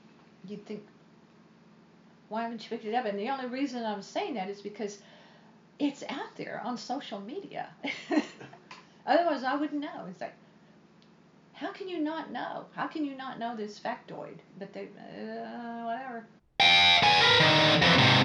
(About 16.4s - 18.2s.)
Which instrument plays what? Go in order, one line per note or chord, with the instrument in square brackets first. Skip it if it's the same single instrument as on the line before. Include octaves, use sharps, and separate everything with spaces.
[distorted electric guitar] F5 G5
B3 G#5
A#4 B4
D3 D#3
F2 E3
G#2 C3